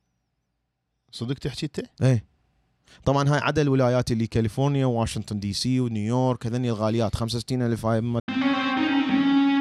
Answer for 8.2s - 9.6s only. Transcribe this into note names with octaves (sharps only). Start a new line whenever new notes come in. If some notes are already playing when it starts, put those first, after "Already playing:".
C4
C#4
C4
D#4
C#4
C4
C#4